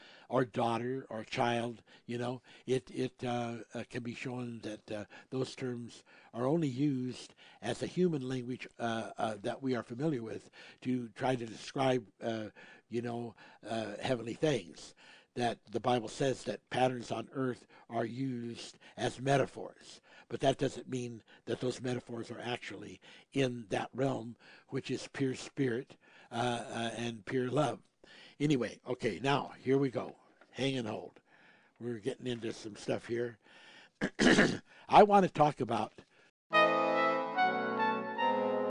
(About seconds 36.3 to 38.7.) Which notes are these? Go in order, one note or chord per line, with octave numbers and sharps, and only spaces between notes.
E3 A3 C4 D#5
E5
B2 F#3 A3 C#4 F#5
A5
B2 G#3 C4 A#5